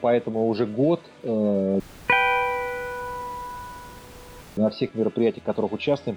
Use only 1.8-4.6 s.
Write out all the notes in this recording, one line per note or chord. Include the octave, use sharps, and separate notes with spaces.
B4 G5